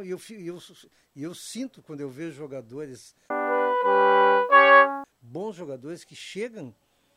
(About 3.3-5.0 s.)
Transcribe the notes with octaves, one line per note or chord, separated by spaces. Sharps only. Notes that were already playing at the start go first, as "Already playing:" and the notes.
Already playing: B3 D4 G4
B4
G3 C#4 G4 B4
C#4 G4 C#5